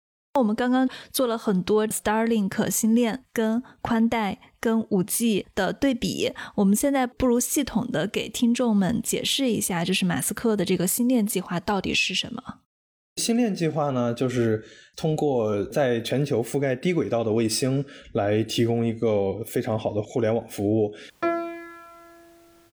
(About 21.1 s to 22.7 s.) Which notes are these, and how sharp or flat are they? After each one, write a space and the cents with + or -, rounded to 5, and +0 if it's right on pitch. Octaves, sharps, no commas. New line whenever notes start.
E4 +40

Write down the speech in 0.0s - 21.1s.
我们刚刚做了很多 Starlink 星链跟宽带跟五 G 的对比，我们现在不如系统的给听众们解释一下，就是马斯克的这个星链计划到底是什么。星链计划呢，就是通过在全球覆盖低轨道的卫星来提供一个非常好的互联网服务，